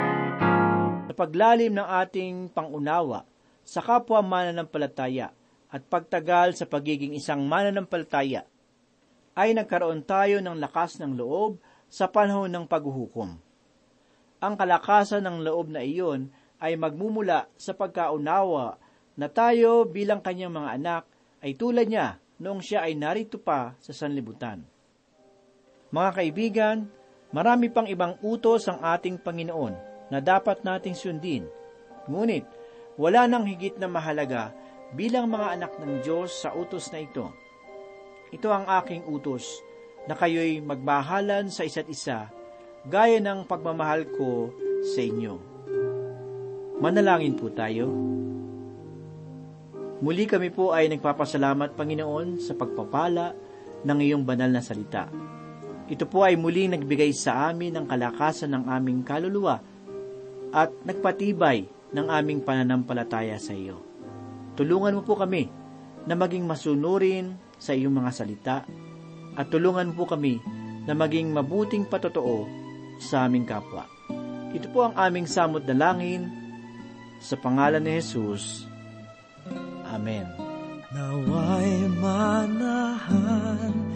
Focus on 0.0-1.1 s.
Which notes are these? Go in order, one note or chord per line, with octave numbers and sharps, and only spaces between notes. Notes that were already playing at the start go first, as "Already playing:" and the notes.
Already playing: C#3 F3 G#3 B3
G#2 F3 A#3 C#4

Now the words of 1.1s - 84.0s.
paglalim ng ating pangunawa sa kapwa mananampalataya, at pagtagal sa pagiging isang mananampalataya, ay nagkaroon tayo ng lakas ng loob sa panahon ng paghuhukom. Ang kalakasan ng loob na iyon ay magmumula sa pagkaunawa na tayo bilang kanyang mga anak ay tulad niya noong siya ay narito pa sa sanlibutan. Mga kaibigan, marami pang ibang utos ang ating Panginoon na dapat nating sundin. Ngunit, wala nang higit na mahalaga bilang mga anak ng Diyos sa utos na ito. Ito ang aking utos, na kayo'y magmahalan sa isa't isa, gaya ng pagmamahal ko sa inyo. Manalangin po tayo. Muli kami po ay nagpapasalamat, Panginoon, sa pagpapala ng iyong banal na salita. Ito po ay muling nagbigay sa amin ng kalakasan ng aming kaluluwa at nagpatibay ng aming pananampalataya sa iyo. Tulungan mo po kami na maging masunurin sa iyong mga salita at tulungan po kami na maging mabuting patotoo sa aming kapwa. Ito po ang aming samot na langin sa pangalan ni Jesus. Amen. Naway manahan